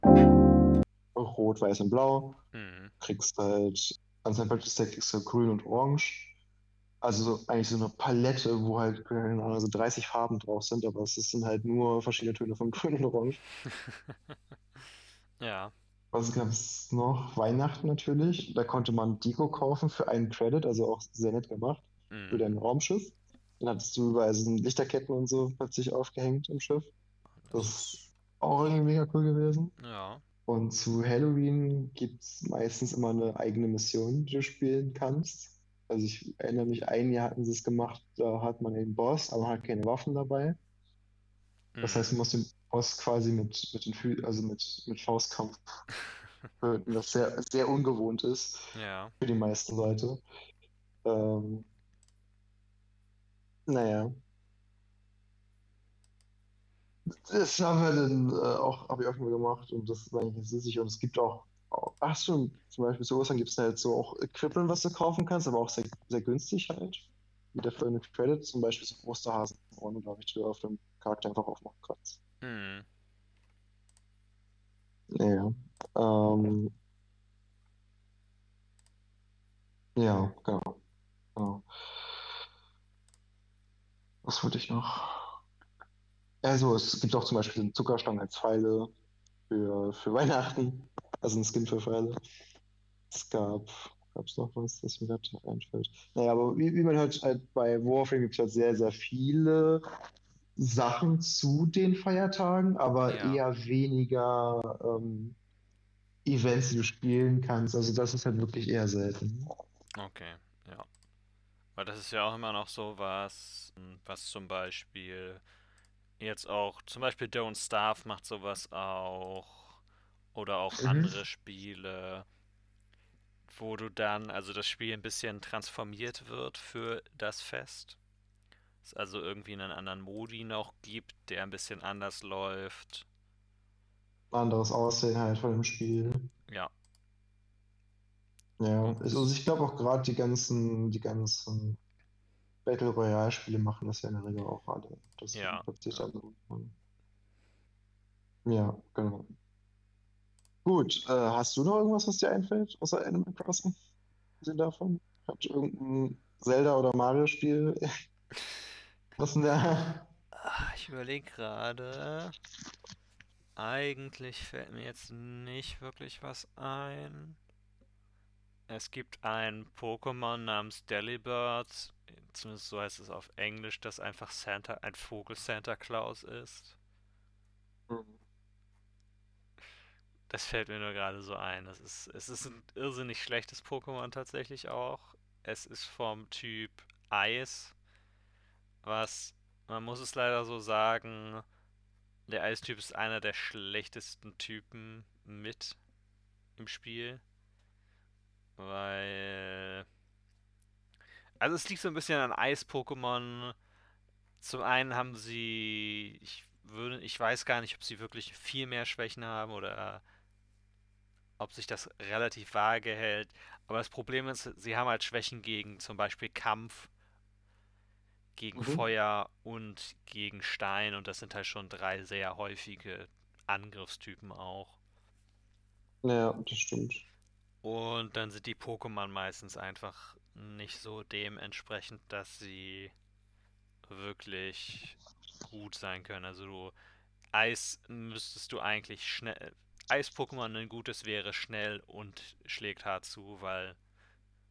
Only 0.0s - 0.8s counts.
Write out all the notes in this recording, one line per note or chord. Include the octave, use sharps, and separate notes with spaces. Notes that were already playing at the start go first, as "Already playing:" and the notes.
D#2 D3 G3 C4 F4 G5